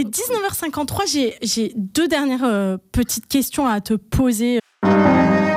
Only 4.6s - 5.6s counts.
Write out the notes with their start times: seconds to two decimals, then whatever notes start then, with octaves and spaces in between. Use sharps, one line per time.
4.83 G2 D#4
5.05 F2
5.25 G2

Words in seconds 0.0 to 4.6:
19h53, j'ai- deux dernières euh, petites questions à te poser,